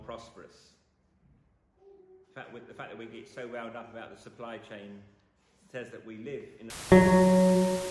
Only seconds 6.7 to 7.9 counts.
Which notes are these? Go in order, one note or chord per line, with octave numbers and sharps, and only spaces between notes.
F#3